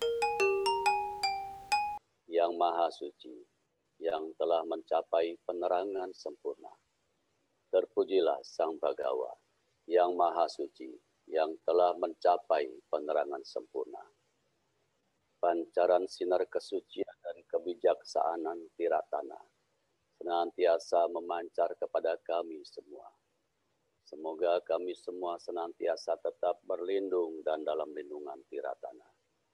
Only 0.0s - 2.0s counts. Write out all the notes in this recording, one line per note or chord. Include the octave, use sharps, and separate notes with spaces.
A#4
G#5
G4
A#5
G#5
G5
G#5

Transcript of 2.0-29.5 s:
yang maha suci, yang telah mencapai penerangan sempurna. Terpujilah Sang Bagawa yang maha suci, yang telah mencapai penerangan sempurna pancaran sinar kesucian dan kebijaksanaan tiratana senantiasa memancar kepada kami semua. Semoga kami semua senantiasa tetap berlindung dan dalam lindungan tiratana.